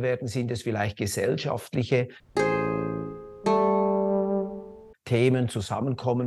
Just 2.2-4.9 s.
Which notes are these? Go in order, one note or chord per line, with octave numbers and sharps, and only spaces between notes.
A1 G#4 C5
G3 A3